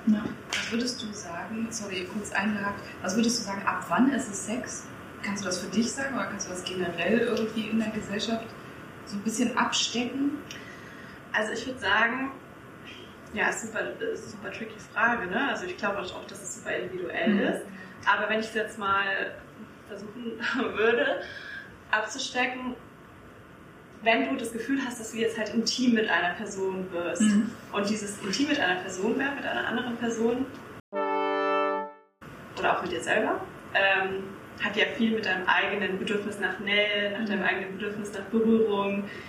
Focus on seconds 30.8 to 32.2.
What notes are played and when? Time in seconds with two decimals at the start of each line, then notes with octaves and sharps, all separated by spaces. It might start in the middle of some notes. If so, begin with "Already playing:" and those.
30.93 G3 D4 A4